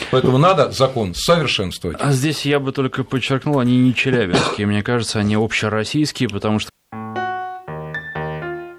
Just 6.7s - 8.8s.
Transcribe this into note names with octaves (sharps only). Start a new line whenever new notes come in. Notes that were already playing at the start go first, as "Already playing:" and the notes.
A2
F#4
D#2
A6
D#2
F4